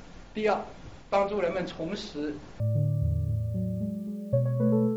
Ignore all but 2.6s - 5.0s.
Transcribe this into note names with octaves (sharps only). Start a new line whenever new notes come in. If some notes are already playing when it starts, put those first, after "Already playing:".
Already playing: A2 D5
D3
E2
A2
F#3
G#3
G#3
B2 C#5
C#5
A3 B4
A4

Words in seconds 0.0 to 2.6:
第二帮助人们重拾